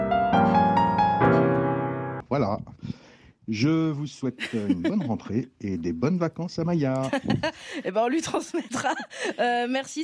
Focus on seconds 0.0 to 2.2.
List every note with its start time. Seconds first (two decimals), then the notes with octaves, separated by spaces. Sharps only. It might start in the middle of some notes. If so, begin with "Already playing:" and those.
Already playing: C2 C3 G3 A#3 E5
0.11 F5
0.33 G2 F3 A#3 C#4 G5
0.55 G#5
0.77 A#5
0.98 G#5
1.21 C3 E3 A#3 C#4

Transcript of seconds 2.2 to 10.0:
Voilà. Je vous souhaite une bonne rentrée et des bonnes vacances à Maya. eh ben, on lui transmettra. Euh, merci.